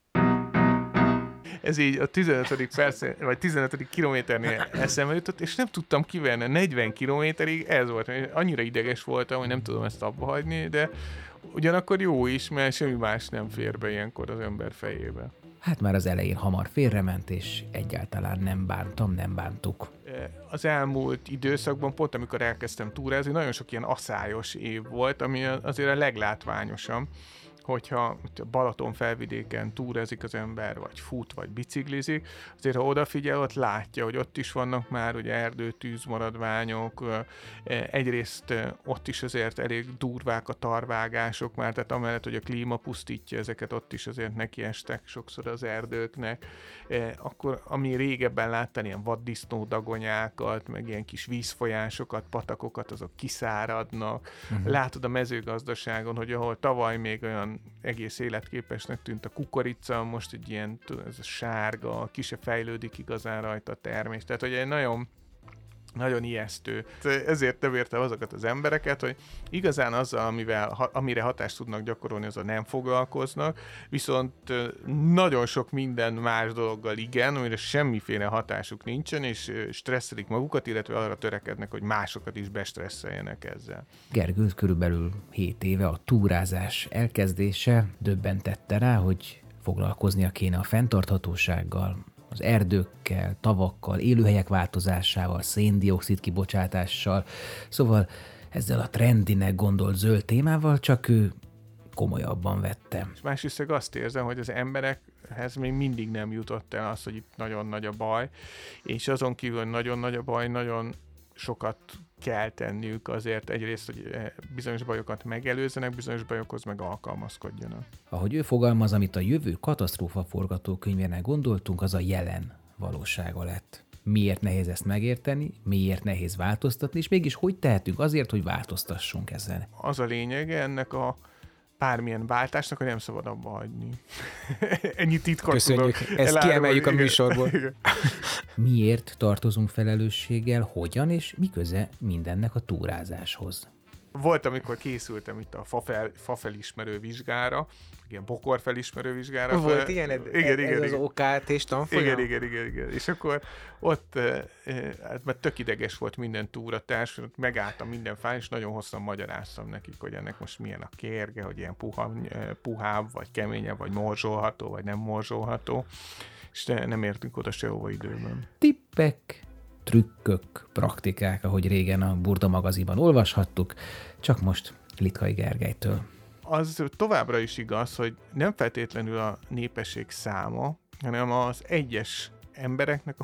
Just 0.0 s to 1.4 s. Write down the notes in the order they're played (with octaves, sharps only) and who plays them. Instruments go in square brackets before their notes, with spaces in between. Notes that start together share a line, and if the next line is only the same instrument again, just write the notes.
[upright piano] C2 B2 F#3
C2 B2 F#3
C2 B2 F#3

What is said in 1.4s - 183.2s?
Ez így a 15. perc, vagy 15. kilométernél eszembe jutott, és nem tudtam kiverni. 40 kilométerig ez volt. Annyira ideges voltam, hogy nem tudom ezt abba hagyni, de Ugyanakkor jó is, mert semmi más nem fér be ilyenkor az ember fejébe. Hát már az elején hamar félrement, és egyáltalán nem bántam, nem bántuk. Az elmúlt időszakban, pont amikor elkezdtem túrázni, nagyon sok ilyen aszályos év volt, ami azért a leglátványosabb hogyha Balaton felvidéken túrezik az ember, vagy fut, vagy biciklizik, azért ha odafigyel, ott látja, hogy ott is vannak már ugye erdőtűz maradványok, egyrészt ott is azért elég durvák a tarvágások már, tehát amellett, hogy a klíma pusztítja ezeket, ott is azért nekiestek sokszor az erdőknek, akkor ami régebben láttani ilyen vaddisznó dagonyákat, meg ilyen kis vízfolyásokat, patakokat, azok kiszáradnak. Uh-huh. Látod a mezőgazdaságon, hogy ahol tavaly még olyan egész életképesnek tűnt a kukorica, most egy ilyen, ez a sárga, ki se fejlődik igazán rajta a termés. Tehát, hogy egy nagyon nagyon ijesztő. Ezért nem értem azokat az embereket, hogy igazán azzal, amivel, amire hatást tudnak gyakorolni, az a nem foglalkoznak, viszont nagyon sok minden más dologgal igen, amire semmiféle hatásuk nincsen, és stresszelik magukat, illetve arra törekednek, hogy másokat is bestresszeljenek ezzel. Gergő körülbelül 7 éve a túrázás elkezdése döbbentette rá, hogy foglalkoznia kéne a fenntarthatósággal, az erdőkkel, tavakkal, élőhelyek változásával, széndiokszid kibocsátással, szóval ezzel a trendinek gondolt zöld témával csak ő komolyabban vette. És másrészt azt érzem, hogy az emberekhez még mindig nem jutott el az, hogy itt nagyon nagy a baj, és azon kívül nagyon nagy a baj, nagyon sokat kell tenniük azért egyrészt, hogy eh, bizonyos bajokat megelőzzenek, bizonyos bajokhoz meg alkalmazkodjanak. Ahogy ő fogalmaz, amit a jövő katasztrófa forgatókönyvének gondoltunk, az a jelen valósága lett. Miért nehéz ezt megérteni, miért nehéz változtatni, és mégis hogy tehetünk azért, hogy változtassunk ezen? Az a lényege ennek a bármilyen váltásnak, hogy nem szabad abba hagyni. Ennyi titkot Köszönjük, tudok ezt kiemeljük a műsorból. Miért tartozunk felelősséggel, hogyan és mi köze mindennek a túrázáshoz? Volt, amikor készültem itt a fafel, fafelismerő vizsgára, ilyen bokor felismerő vizsgára. Volt fel, ilyen, igen, ez igen, az igen. OKT és tanfolyam? Igen, igen, igen, igen. És akkor ott, hát mert tök ideges volt minden túratárs, megálltam minden fáj, és nagyon hosszan magyaráztam nekik, hogy ennek most milyen a kérge, hogy ilyen puha, puhább, vagy keményebb, vagy morzsolható, vagy nem morzsolható, és nem értünk oda sehova időben. Tippek, trükkök, praktikák, ahogy régen a Burda magaziban olvashattuk, csak most Litkai Gergelytől. Az továbbra is igaz, hogy nem feltétlenül a népesség száma, hanem az egyes embereknek a